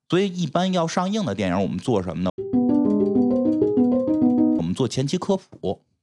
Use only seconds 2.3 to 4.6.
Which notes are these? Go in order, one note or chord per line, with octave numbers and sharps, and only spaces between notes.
G4
B3
D4
G#3
G4
B3
C5
D#4
G#4
B3
C5
D#4
B3
D#4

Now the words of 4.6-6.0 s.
我们做前期科普。